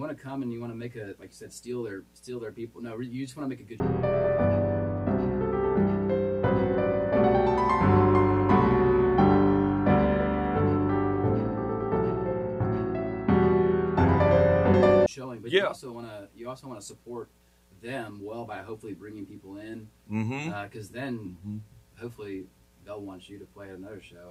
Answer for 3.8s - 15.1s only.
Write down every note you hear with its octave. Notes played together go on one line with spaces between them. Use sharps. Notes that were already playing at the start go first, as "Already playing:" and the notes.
Already playing: E1 E2 C3 G3
D5
E5
D5
G1 G2 E3 B3 D5
C2 B2 G3 C4 E5
A4
G4
A4
G2 E3 G3
C5
A1 G2 F#3 C4 B4
D5
C2 B2 A3 D5
F#5
G5
A5
B5
C6
G1 G2 D3 F#3
C6
C2 B2 F#3 A3 B5
G1 G2 D3 G3 G5
D2 D3 G3 B3 D5
B4
G1 G2 D3 F#3 A4
G4
A1 A2 G3 C4 A4
G4
A4
G4
B1 A2 E3 A3 A4
C5
A1 A2 F#3
E5
E2 B2 G3 F#5
F#1 E2 C3 E3 A5
B5
D5
C5
G2 F#3 B3 B4
C5
D5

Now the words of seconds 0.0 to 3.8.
want to come and you want to make a like you said steal their steal their people. No, you just want to make a good